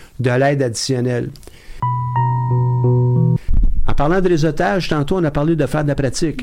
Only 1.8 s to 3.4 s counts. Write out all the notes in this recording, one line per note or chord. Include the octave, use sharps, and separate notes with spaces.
B2 B5
B2 A#5
B2
B2
E3